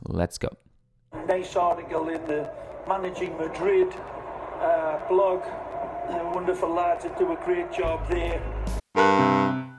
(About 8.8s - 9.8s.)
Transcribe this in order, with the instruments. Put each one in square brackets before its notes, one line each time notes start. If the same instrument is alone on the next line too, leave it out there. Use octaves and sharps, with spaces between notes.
[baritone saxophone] G2 [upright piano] A#4 F#6
[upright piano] C3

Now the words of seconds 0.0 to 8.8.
Let's go. Nice article in the Managing Madrid uh, blog. A wonderful lads that do a great job there.